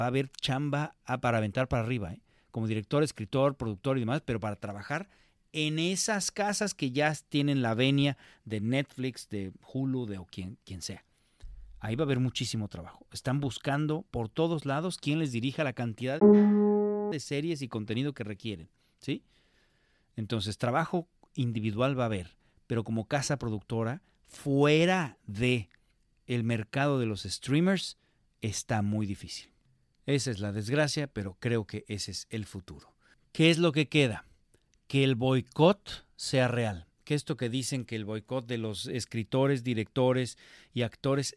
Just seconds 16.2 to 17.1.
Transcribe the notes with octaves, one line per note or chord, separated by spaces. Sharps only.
G#3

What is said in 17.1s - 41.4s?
de series y contenido que requieren. ¿sí? Entonces, trabajo individual va a haber, pero como casa productora, fuera de el mercado de los streamers, está muy difícil. Esa es la desgracia, pero creo que ese es el futuro. ¿Qué es lo que queda? Que el boicot sea real. Que esto que dicen que el boicot de los escritores, directores y actores